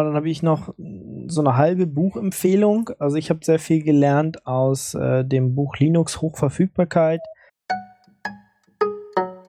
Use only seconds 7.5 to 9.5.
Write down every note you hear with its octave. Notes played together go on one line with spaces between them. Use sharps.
F#5
G#5
G#4
F#3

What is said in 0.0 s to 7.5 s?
dann habe ich noch so eine halbe Buchempfehlung. Also ich habe sehr viel gelernt aus äh, dem Buch Linux Hochverfügbarkeit,